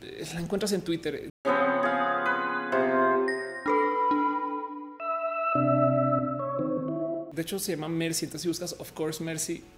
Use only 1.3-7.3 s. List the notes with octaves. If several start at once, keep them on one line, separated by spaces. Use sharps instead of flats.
C#3 F3 B3 C4
G#4 F5
B4
C3 F4 C5
A#6
D4 A4 B4 B5
D4
E5 E6
C3 D4 E5
C#5
D#3 C4
E4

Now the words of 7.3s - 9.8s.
De hecho, se llama Mercy. Entonces, si buscas, of course, Mercy,